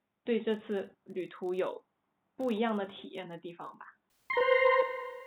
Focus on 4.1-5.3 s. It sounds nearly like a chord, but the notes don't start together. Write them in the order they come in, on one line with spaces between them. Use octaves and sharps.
C6 A#5 B4 C5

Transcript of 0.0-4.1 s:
对这次旅途有不一样的体验的地方吧。